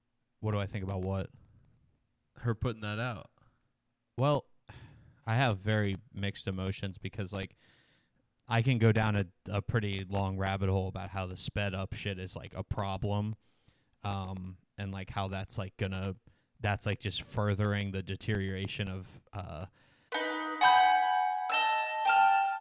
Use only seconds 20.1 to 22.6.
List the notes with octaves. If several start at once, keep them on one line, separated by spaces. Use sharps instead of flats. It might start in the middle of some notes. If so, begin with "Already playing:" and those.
D#4 B4
F#5 G#5 B5 G6
D#5 A5 E6
G5 A5 F6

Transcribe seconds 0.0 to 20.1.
What do I think about what? Her putting that out. Well, I have very mixed emotions because like I can go down a, a pretty long rabbit hole about how the sped up shit is like a problem. Um and like how that's like gonna that's like just furthering the deterioration of uh